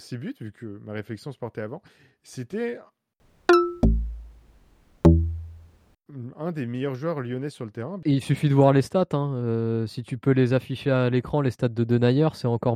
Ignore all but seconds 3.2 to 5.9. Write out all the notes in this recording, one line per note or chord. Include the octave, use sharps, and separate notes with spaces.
F4 E6
A1
E2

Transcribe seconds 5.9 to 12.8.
un des meilleurs joueurs lyonnais sur le terrain. il suffit de voir les stats. Hein. Euh, si tu peux les afficher à l'écran, les stats de Denayer, c'est encore